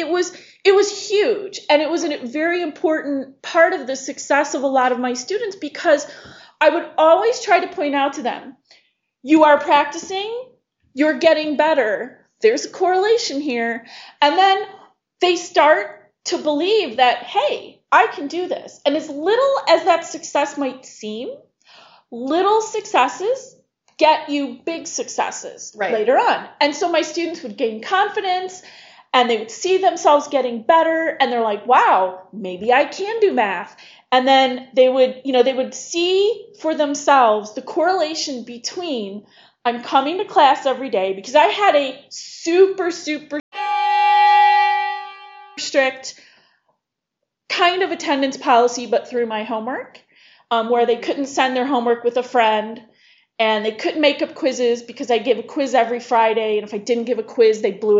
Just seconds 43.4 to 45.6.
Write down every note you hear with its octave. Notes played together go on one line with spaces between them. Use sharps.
G4 G#5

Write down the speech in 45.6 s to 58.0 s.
strict kind of attendance policy, but through my homework, um, where they couldn't send their homework with a friend and they couldn't make up quizzes because I give a quiz every Friday, and if I didn't give a quiz, they blew